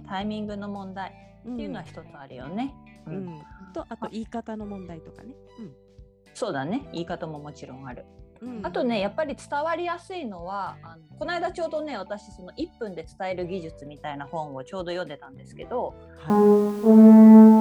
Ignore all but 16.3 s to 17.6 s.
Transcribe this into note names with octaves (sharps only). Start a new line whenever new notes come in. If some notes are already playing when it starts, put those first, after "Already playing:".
Already playing: G#3
A3